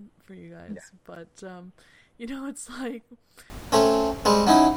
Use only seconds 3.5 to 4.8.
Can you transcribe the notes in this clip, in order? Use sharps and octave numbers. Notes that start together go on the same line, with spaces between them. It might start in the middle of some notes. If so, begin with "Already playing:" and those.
A3 C4 C#4
G3 G#3 C4
F#3 C#4 D#4 E4